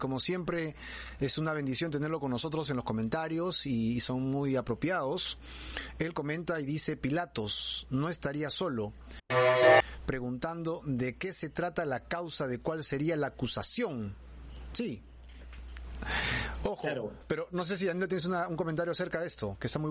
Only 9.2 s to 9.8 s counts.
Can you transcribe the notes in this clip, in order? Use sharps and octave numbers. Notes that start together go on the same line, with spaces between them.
B2
A2